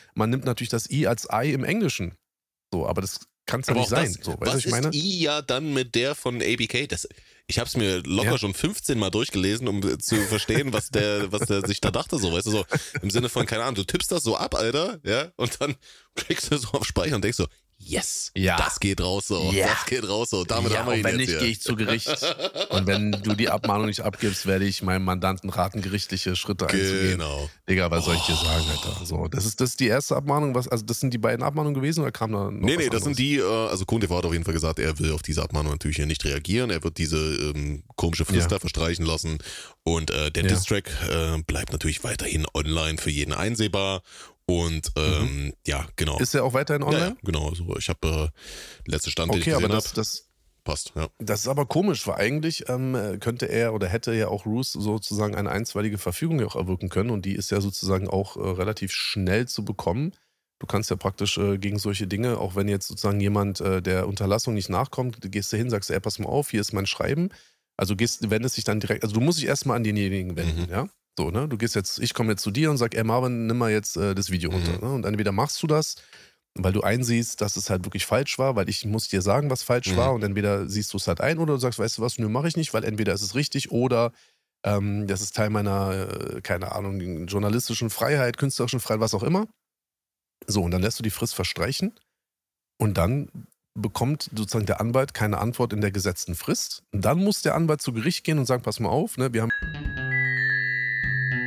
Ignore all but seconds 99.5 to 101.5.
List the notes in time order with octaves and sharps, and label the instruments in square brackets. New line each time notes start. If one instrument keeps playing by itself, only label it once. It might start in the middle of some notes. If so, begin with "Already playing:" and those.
Already playing: [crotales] G#6
[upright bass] D#3
D3
C#3
C3
[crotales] B6
A#6
A6
G#6
[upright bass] C3
B2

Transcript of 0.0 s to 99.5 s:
man nimmt natürlich das I als I im Englischen. So, aber das kann es ja nicht sein. Das, so, was ich meine? ist I ja dann mit der von ABK? Das, ich habe es mir locker ja. schon 15 Mal durchgelesen, um zu verstehen, was der, was der sich da dachte, so, weißt du, so im Sinne von, keine Ahnung, du tippst das so ab, Alter, ja, und dann klickst du so auf Speichern und denkst so, yes, ja. das geht raus so, ja. das geht raus so, damit ja, haben wir ihn wenn jetzt nicht, gehe ich zu Gericht. und wenn du die Abmahnung nicht abgibst, werde ich meinem Mandanten raten, gerichtliche Schritte einzugehen. Genau. Digga, was oh. soll ich dir sagen, Alter? So, das ist das ist die erste Abmahnung, was, also das sind die beiden Abmahnungen gewesen oder kam da noch Nee, nee, das anderes? sind die, äh, also Kunde hat auf jeden Fall gesagt, er will auf diese Abmahnung natürlich hier nicht reagieren, er wird diese ähm, komische Frist da verstreichen lassen und äh, der. Distrack äh, bleibt natürlich weiterhin online für jeden einsehbar und ähm, mhm. ja, genau. Ist er auch weiterhin online? Ja, ja genau. Also ich habe äh, letzte Stand, okay, den ich gesehen aber das, das passt, ja. Das ist aber komisch, weil eigentlich ähm, könnte er oder hätte ja auch Roos sozusagen eine einstweilige Verfügung auch erwirken können und die ist ja sozusagen auch äh, relativ schnell zu bekommen. Du kannst ja praktisch äh, gegen solche Dinge, auch wenn jetzt sozusagen jemand äh, der Unterlassung nicht nachkommt, gehst du hin, sagst du, ey, pass mal auf, hier ist mein Schreiben. Also gehst, wendest dich dann direkt, also du musst dich erstmal an denjenigen wenden, mhm. ja. So, ne? Du gehst jetzt, ich komme jetzt zu dir und sag, ey Marvin, nimm mal jetzt äh, das Video runter. Mhm. Ne? Und entweder machst du das, weil du einsiehst, dass es halt wirklich falsch war, weil ich muss dir sagen, was falsch mhm. war und entweder siehst du es halt ein oder du sagst, weißt du was, nö, mache ich nicht, weil entweder ist es richtig oder ähm, das ist Teil meiner, äh, keine Ahnung, journalistischen Freiheit, künstlerischen Freiheit, was auch immer. So, und dann lässt du die Frist verstreichen und dann bekommt sozusagen der Anwalt keine Antwort in der gesetzten Frist. Dann muss der Anwalt zu Gericht gehen und sagen, pass mal auf, ne, wir haben